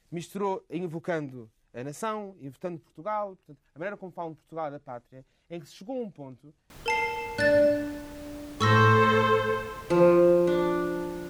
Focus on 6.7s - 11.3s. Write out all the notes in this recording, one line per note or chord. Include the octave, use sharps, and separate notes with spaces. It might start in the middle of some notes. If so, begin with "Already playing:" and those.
A#4 A5 C7
D4 F#6 A6
A2 A4 C5 C#6 E6 A#6
F3
D4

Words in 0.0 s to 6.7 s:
Misturou, invocando a nação, invocando Portugal, portanto, a maneira como falam de Portugal e da pátria, em que se chegou a um ponto